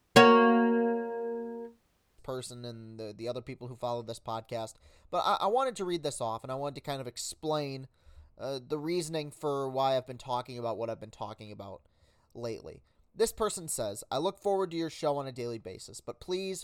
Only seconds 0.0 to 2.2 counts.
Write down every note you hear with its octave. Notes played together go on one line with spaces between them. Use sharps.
A#3 F#4 C#5